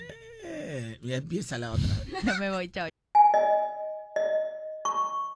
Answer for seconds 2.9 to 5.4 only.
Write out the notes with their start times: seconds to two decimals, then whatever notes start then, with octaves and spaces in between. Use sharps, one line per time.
3.15 G#5
3.34 D#5
4.16 D#5
4.85 C#6